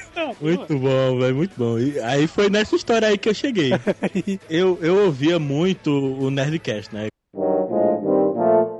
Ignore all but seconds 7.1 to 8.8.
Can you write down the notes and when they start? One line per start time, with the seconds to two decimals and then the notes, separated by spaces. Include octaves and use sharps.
7.35 G2 D#3 F#3
7.68 A#1 A2 F3 G#3
8.01 G2 D#3 G3 C4
8.34 A#2 F3 A3